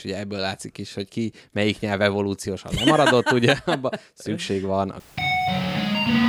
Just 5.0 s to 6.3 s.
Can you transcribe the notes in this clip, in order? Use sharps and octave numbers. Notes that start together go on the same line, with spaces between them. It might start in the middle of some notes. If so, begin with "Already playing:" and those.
F#5
D3 F#3
G#3
A#5
A#3 B4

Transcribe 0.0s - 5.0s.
ugye ebből látszik is, hogy ki melyik nyelv evolúciósan lemaradott, ugye abban szükség van a